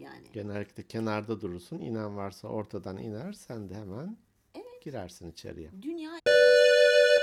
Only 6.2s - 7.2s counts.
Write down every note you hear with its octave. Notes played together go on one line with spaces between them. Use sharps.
B4 D5